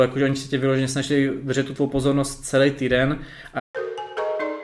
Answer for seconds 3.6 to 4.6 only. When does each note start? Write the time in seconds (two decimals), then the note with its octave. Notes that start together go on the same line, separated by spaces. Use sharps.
3.75 F#4 A4 A#4 C5
3.98 G#5
4.17 G#4 A4 B4 D#5 A#5 C#6
4.39 D#4 A4 D5 C6